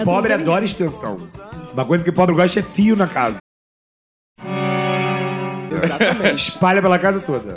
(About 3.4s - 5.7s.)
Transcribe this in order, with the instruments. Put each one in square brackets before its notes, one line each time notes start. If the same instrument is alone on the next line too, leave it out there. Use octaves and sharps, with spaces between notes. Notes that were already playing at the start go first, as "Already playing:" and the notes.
[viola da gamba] C#3 F#3 G3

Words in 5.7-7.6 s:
Exatamente. Espalha pela casa toda.